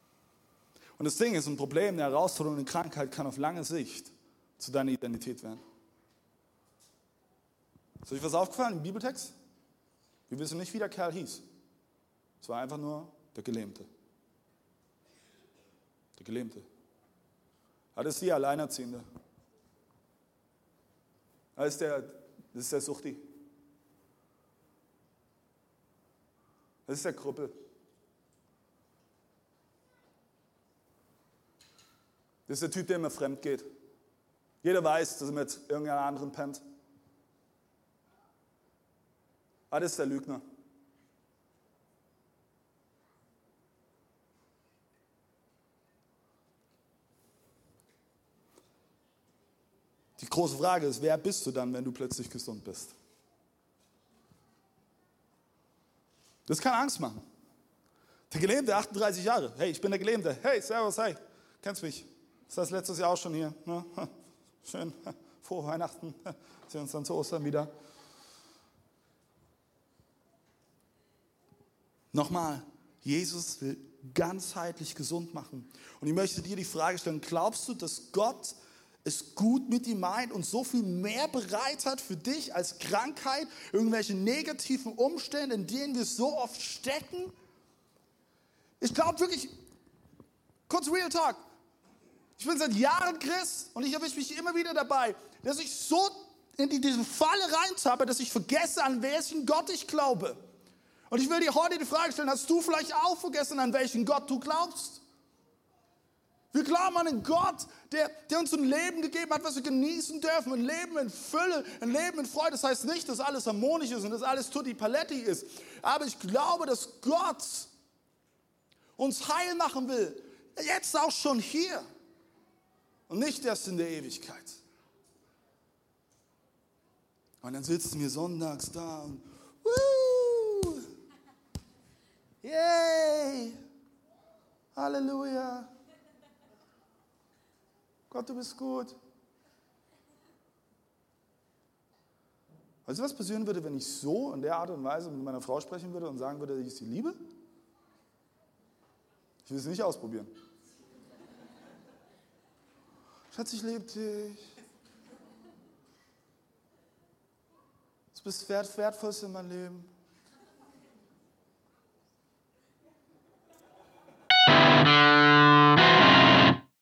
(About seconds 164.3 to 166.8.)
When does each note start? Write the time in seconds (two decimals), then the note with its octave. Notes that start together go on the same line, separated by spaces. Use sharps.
164.31 F#5
164.47 D3 B3 E4 G4
164.86 D3
165.77 E3 F#4 G#4 B4 C5
165.99 F#2 A2 C3 C#4 D#4 F4